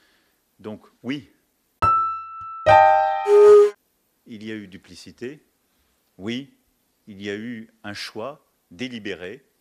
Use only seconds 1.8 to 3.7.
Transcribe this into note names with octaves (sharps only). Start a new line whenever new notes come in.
E6
D#5 G5 A5
G#4